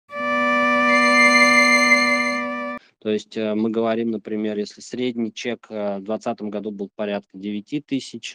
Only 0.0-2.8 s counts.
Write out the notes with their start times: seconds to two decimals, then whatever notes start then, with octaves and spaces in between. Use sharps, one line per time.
0.13 B3 D5
0.91 C7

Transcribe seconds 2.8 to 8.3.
То есть мы говорим, например, если средний чек в 2020 году был порядка 9 тысяч